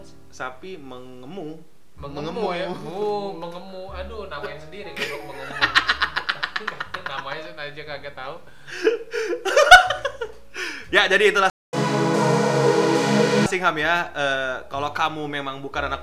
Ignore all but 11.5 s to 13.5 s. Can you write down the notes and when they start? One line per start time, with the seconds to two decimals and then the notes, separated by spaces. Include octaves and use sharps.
11.73 C#3 E3 G#3 B4
12.14 A#4
12.95 B4